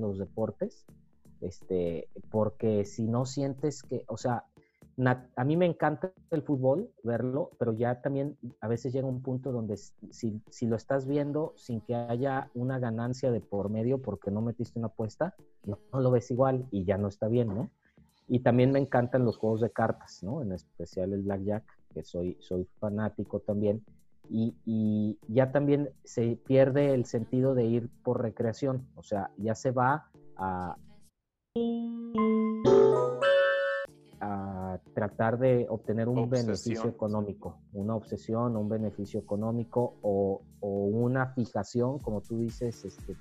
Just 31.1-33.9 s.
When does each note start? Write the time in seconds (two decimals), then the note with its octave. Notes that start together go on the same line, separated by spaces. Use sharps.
31.56 A#3
32.15 A3 C6
32.64 C3 B3 C#4 F#4 G4 A4
32.92 B4 D#5
33.22 C#5 E6 F#6 G6 A6